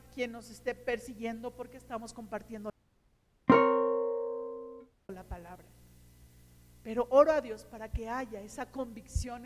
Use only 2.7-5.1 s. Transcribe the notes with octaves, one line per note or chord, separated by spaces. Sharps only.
C4 A#4 C#5